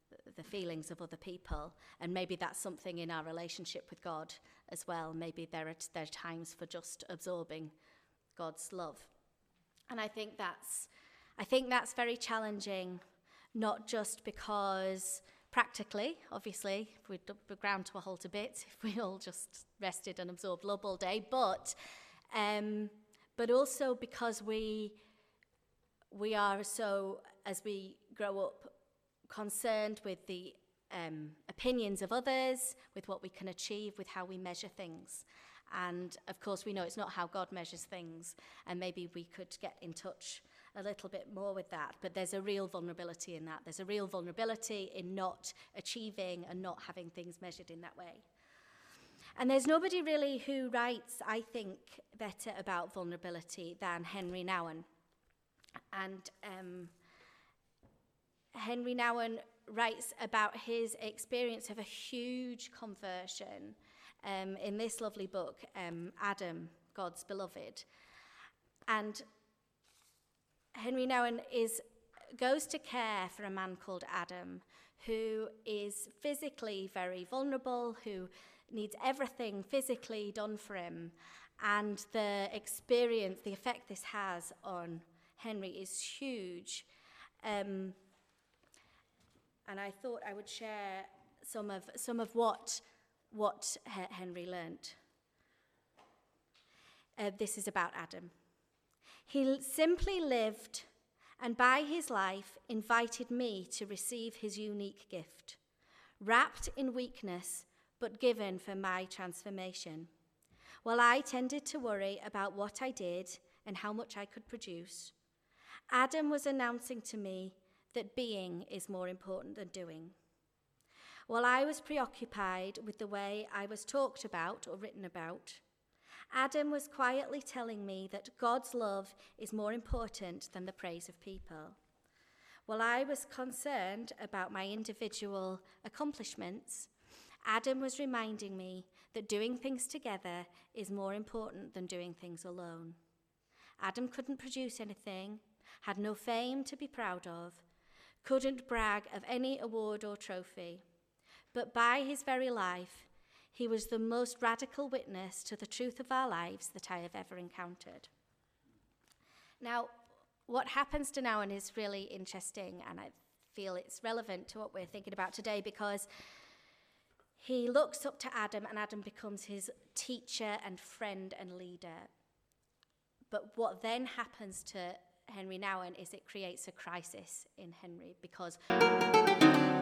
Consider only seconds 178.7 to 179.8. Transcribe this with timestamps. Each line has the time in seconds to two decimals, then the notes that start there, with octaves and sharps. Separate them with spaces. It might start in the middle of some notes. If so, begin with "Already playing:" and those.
Already playing: A2 F#3 A#3
178.81 A#4
179.01 A#4
179.14 A4
179.27 G4
179.41 D3 F#3 C4 D#4
179.54 D4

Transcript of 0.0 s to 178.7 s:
the feelings of other people. And maybe that's something in our relationship with God as well. Maybe there are there are times for just absorbing God's love. And I think that's I think that's very challenging not just because practically obviously if we ground to a halt a bit if we all just rested and absorbed love all day but um but also because we we are so, as we grow up, concerned with the um, opinions of others, with what we can achieve, with how we measure things. And of course, we know it's not how God measures things, and maybe we could get in touch a little bit more with that. But there's a real vulnerability in that. There's a real vulnerability in not achieving and not having things measured in that way. And there's nobody really who writes, I think, better about vulnerability than Henri Nouwen. And um, Henri Nouwen writes about his experience of a huge conversion um, in this lovely book, um, Adam, God's Beloved. And Henri Nouwen is, goes to care for a man called Adam, who is physically very vulnerable, who needs everything physically done for him. And the experience, the effect this has on Henri is huge. Um, and I thought I would share some of, some of what, what Henri learnt. Uh, this is about Adam. He simply lived and by his life invited me to receive his unique gift, wrapped in weakness but given for my transformation. While I tended to worry about what I did and how much I could produce, Adam was announcing to me that being is more important than doing. While I was preoccupied with the way I was talked about or written about, Adam was quietly telling me that God's love is more important than the praise of people. While I was concerned about my individual accomplishments, Adam was reminding me that doing things together is more important than doing things alone. Adam couldn't produce anything, had no fame to be proud of, couldn't brag of any award or trophy, but by his very life, he was the most radical witness to the truth of our lives that I have ever encountered. Now, what happens to Nouwen is really interesting, and I feel it's relevant to what we're thinking about today because he looks up to Adam, and Adam becomes his teacher and friend and leader. But what then happens to Henri Nouwen is it creates a crisis in Henri because